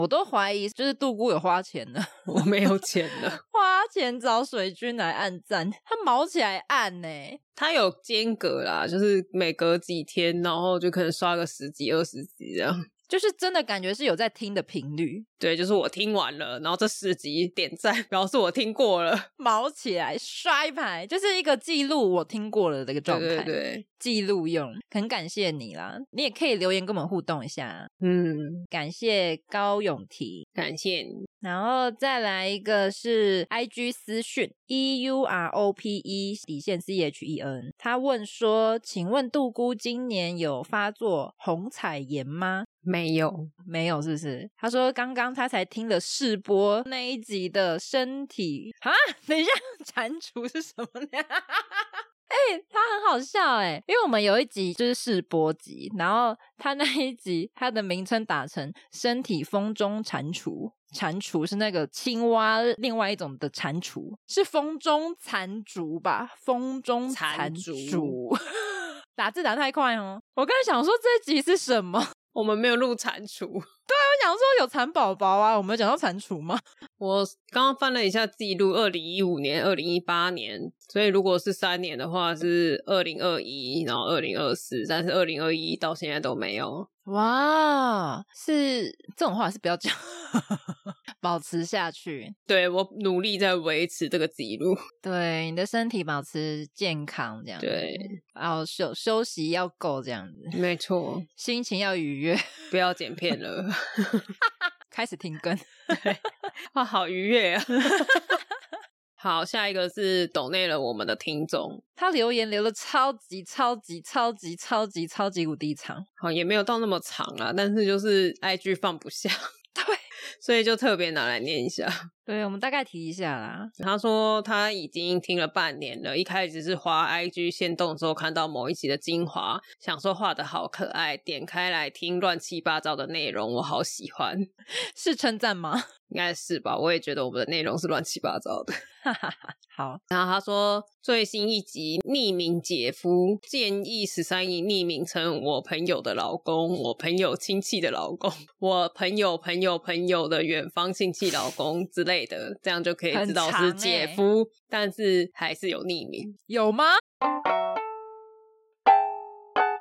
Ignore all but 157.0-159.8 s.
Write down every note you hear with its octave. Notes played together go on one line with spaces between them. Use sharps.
C4 D4
F#3 F#4 E5
A4
G#4 E5 G5 A5
G#4 F#5 A5